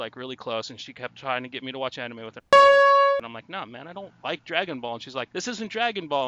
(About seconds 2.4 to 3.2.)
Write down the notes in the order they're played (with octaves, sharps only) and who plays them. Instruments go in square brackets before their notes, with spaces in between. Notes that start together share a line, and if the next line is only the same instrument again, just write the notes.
[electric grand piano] C#5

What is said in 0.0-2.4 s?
like really close, and she kept trying to get me to watch anime with her.